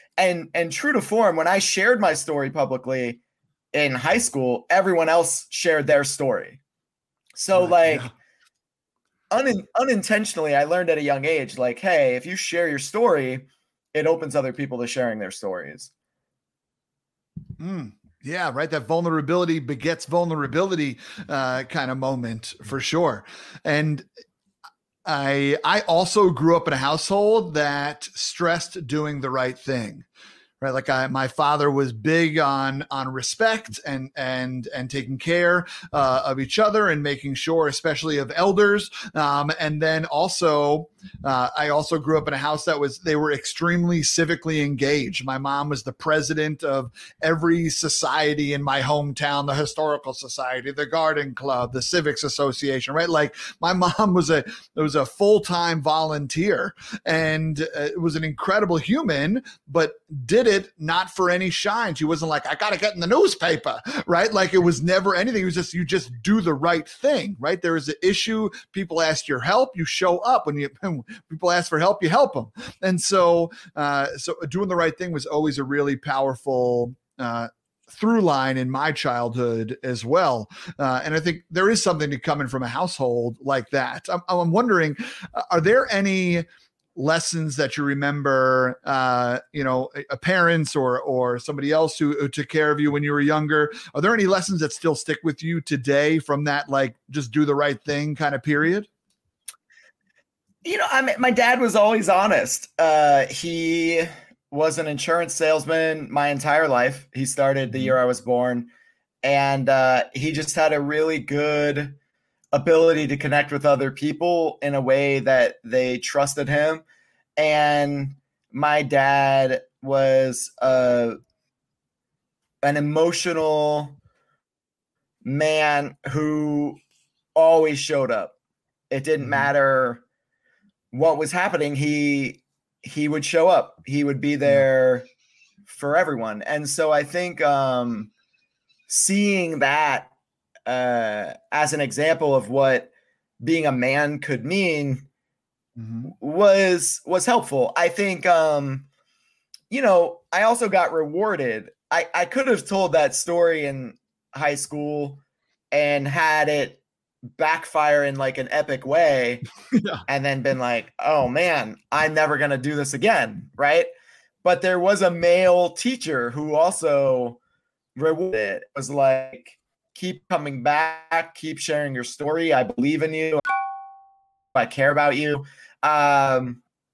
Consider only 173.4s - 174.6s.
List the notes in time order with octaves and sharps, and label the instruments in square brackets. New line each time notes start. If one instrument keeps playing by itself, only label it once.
[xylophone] G5 C#6 F#6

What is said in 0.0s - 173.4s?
And and true to form, when I shared my story publicly in high school, everyone else shared their story. So like yeah. un- unintentionally, I learned at a young age, like, hey, if you share your story, it opens other people to sharing their stories. Mm, yeah, right. That vulnerability begets vulnerability uh, kind of moment for sure. And I I also grew up in a household that stressed doing the right thing right? Like I, my father was big on on respect and and and taking care uh, of each other and making sure especially of elders um, and then also uh, i also grew up in a house that was they were extremely civically engaged my mom was the president of every society in my hometown the historical society the garden club the civics association right like my mom was a—it was a full-time volunteer and uh, was an incredible human but did did it not for any shine. She wasn't like, I got to get in the newspaper, right? Like it was never anything. It was just, you just do the right thing, right? There is an issue. People ask your help. You show up when you, when people ask for help, you help them. And so, uh, so doing the right thing was always a really powerful, uh, through line in my childhood as well. Uh, and I think there is something to coming from a household like that. I'm, I'm wondering, uh, are there any, lessons that you remember uh, you know a parents or or somebody else who, who, took care of you when you were younger are there any lessons that still stick with you today from that like just do the right thing kind of period you know i mean my dad was always honest uh, he was an insurance salesman my entire life he started the mm-hmm. year i was born and uh, he just had a really good ability to connect with other people in a way that they trusted him. And my dad was uh, an emotional man who always showed up. It didn't mm-hmm. matter what was happening. He he would show up. He would be there for everyone. And so I think um, seeing that uh, as an example of what being a man could mean mm-hmm. was was helpful. I think um, you know, I also got rewarded. I, I could have told that story in high school and had it backfire in like an epic way yeah. and then been like, oh man, I'm never gonna do this again, right? But there was a male teacher who also rewarded it was like keep coming back, keep sharing your story. I believe in you.